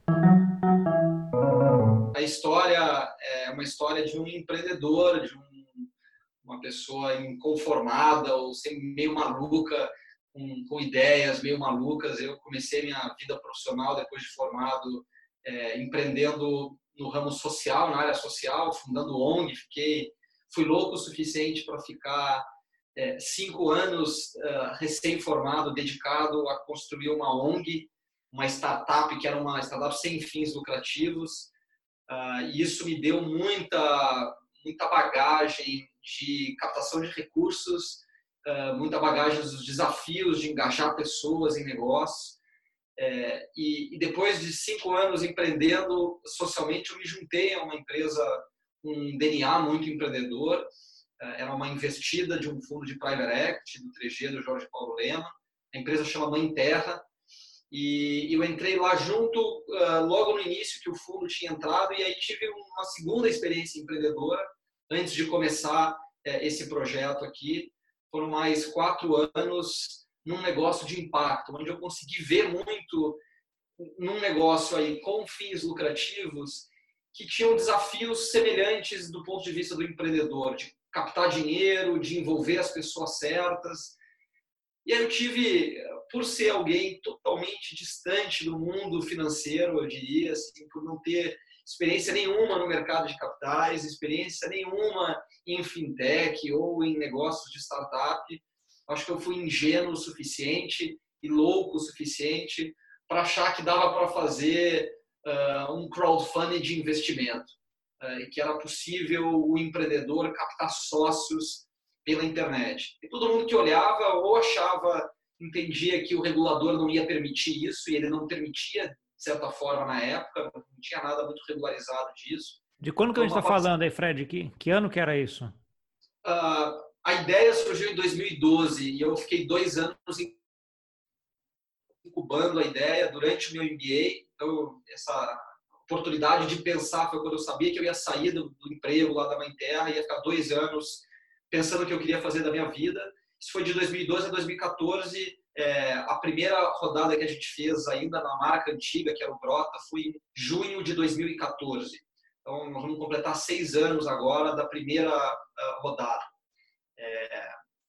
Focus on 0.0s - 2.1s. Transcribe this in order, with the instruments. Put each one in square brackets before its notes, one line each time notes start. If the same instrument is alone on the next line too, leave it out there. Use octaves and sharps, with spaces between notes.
[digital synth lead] E3
F#3
F#3
E3
B2
C#3
B2
C#3
B2
A2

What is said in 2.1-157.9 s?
a, história é uma história de um empreendedor, de um, uma pessoa inconformada ou meio maluca, com, com ideias meio malucas. Eu comecei minha vida profissional depois de formado é, empreendendo no ramo social, na área social, fundando ONG, fiquei, fui louco o suficiente para ficar é, cinco anos uh, recém-formado, dedicado a construir uma ONG, uma startup que era uma startup sem fins lucrativos, uh, e isso me deu muita, muita bagagem de captação de recursos, uh, muita bagagem dos desafios de engajar pessoas em negócios, é, e, e, depois de cinco anos empreendendo socialmente, eu me juntei a uma empresa com um DNA muito empreendedor. É, era uma investida de um fundo de private equity do 3G do Jorge Paulo Lema. A empresa chama Mãe Terra. E eu entrei lá junto uh, logo no início que o fundo tinha entrado e aí tive uma segunda experiência empreendedora antes de começar uh, esse projeto aqui. Foram mais quatro anos num negócio de impacto, onde eu consegui ver muito num negócio aí com fins lucrativos que tinham desafios semelhantes do ponto de vista do empreendedor, de captar dinheiro, de envolver as pessoas certas. E aí eu tive, por ser alguém totalmente distante do mundo financeiro, eu diria, assim, por não ter experiência nenhuma no mercado de capitais, experiência nenhuma em fintech ou em negócios de startup, acho que eu fui ingênuo o suficiente e louco o suficiente para achar que dava para fazer uh, um crowdfunding de investimento, uh, e que era possível o empreendedor captar sócios pela internet. E todo mundo que olhava ou achava, entendia que o regulador não ia permitir isso, e ele não permitia, de certa forma, na época, não tinha nada muito regularizado disso. De quando que a gente está falando aí, Fred? Que, que ano que era isso? Uh, a ideia surgiu em 2012 e eu fiquei dois anos incubando a ideia durante o meu MBA. Então, essa oportunidade de pensar foi quando eu sabia que eu ia sair do, do emprego lá da Mãe Terra, ia ficar dois anos pensando o que eu queria fazer da minha vida. Isso foi de 2012 a 2014. É, a primeira rodada que a gente fez ainda na marca antiga, que era o Brota, foi em junho de 2014. Então, nós vamos completar seis anos agora da primeira uh, rodada. É,